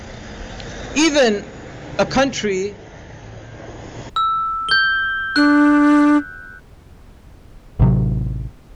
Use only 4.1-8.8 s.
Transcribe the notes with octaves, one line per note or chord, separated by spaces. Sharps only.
E6
G6 G7
D4 F#6
A1 C3 F#3